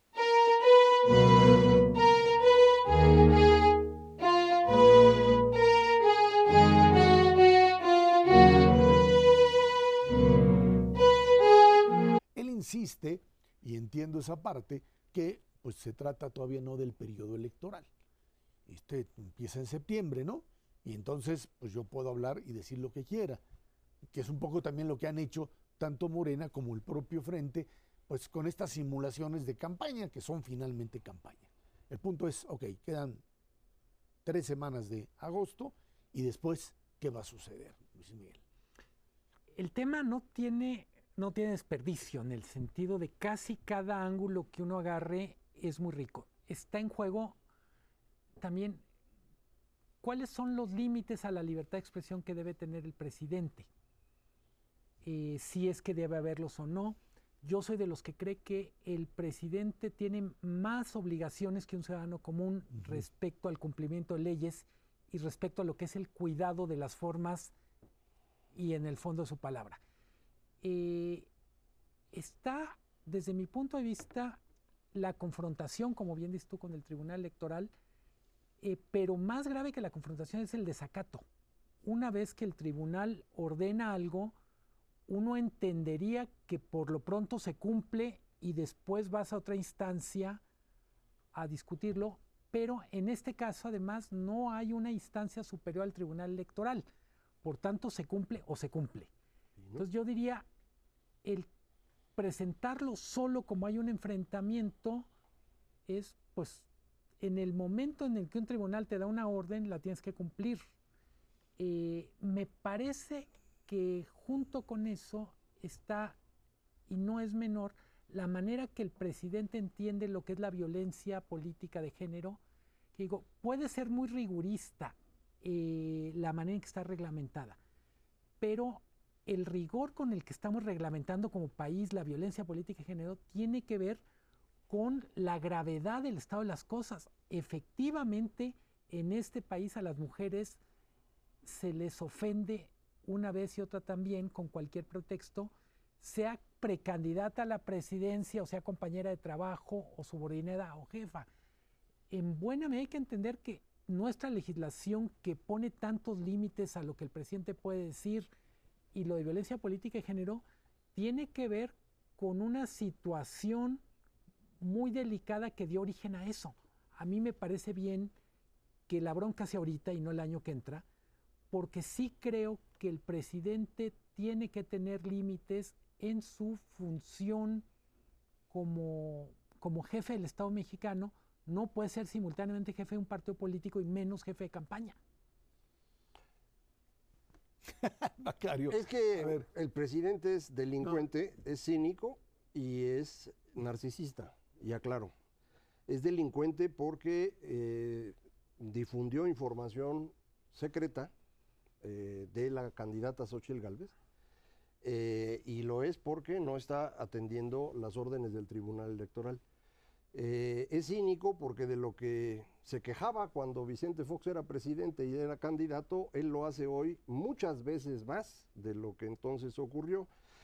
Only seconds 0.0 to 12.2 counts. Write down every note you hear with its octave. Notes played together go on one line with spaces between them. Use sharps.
A#4
B4
C#2 B2 F#3 A#3 B4
A#4
B4
D#2 D#3 A#3 G#4
G#4
F4
A#1 A#2 G#3 B4
A#4
G#4
F2 D#3 G#3 G#4
F#4
F#4
F4
D#2 C#3 F#3 A#3 F#4
B4
C#2 B2 F#3 A#3
B4
G#4
F3 A#3 G#4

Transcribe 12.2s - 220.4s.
Él insiste y entiendo esa parte, que pues se trata todavía no del periodo electoral. Este empieza en septiembre, ¿no? Y entonces, pues yo puedo hablar y decir lo que quiera, que es un poco también lo que han hecho tanto Morena como el propio Frente, pues con estas simulaciones de campaña, que son finalmente campaña. El punto es, ok, quedan tres semanas de agosto y después, ¿qué va a suceder, Luis Miguel? El tema no tiene no tiene desperdicio en el sentido de casi cada ángulo que uno agarre es muy rico. Está en juego también cuáles son los límites a la libertad de expresión que debe tener el presidente, eh, si es que debe haberlos o no. Yo soy de los que cree que el presidente tiene más obligaciones que un ciudadano común respecto al cumplimiento de leyes y respecto a lo que es el cuidado de las formas y en el fondo de su palabra. Eh, está, desde mi punto de vista, la confrontación, como bien dices tú, con el Tribunal Electoral, eh, pero más grave que la confrontación es el desacato. Una vez que el tribunal ordena algo, uno entendería que por lo pronto se cumple y después vas a otra instancia a discutirlo, pero en este caso además no hay una instancia superior al Tribunal Electoral. Por tanto, se cumple o se cumple. Entonces yo diría, el presentarlo solo como hay un enfrentamiento es, pues, en el momento en el que un tribunal te da una orden, la tienes que cumplir. Eh, me parece que junto con eso está, y no es menor, la manera que el presidente entiende lo que es la violencia política de género, que digo, puede ser muy rigurista eh, la manera en que está reglamentada, pero el rigor con el que estamos reglamentando como país la violencia política de género tiene que ver con la gravedad del estado de las cosas. Efectivamente, en este país a las mujeres se les ofende una vez y otra también con cualquier pretexto, sea precandidata a la presidencia o sea compañera de trabajo o subordinada o jefa. En buena medida hay que entender que nuestra legislación que pone tantos límites a lo que el presidente puede decir y lo de violencia política y género tiene que ver con una situación muy delicada que dio origen a eso. A mí me parece bien que la bronca sea ahorita y no el año que entra, porque sí creo que el presidente tiene que tener límites en su función como, como jefe del Estado mexicano, no puede ser simultáneamente jefe de un partido político y menos jefe de campaña. Es que el presidente es delincuente, es cínico y es narcisista, y aclaro. Es delincuente porque eh, difundió información secreta eh, de la candidata Xochitl Galvez. Eh, y lo es porque no está atendiendo las órdenes del Tribunal Electoral. Es cínico porque de lo que se quejaba cuando Vicente Fox era presidente y era candidato, él lo hace hoy muchas veces más de lo que entonces ocurrió.